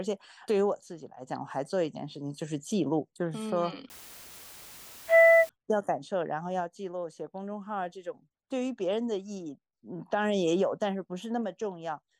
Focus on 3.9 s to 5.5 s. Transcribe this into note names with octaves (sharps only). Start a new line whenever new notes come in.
E5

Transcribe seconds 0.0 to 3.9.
而且对于我自己来讲，我还做一件事情，就是记录，就是说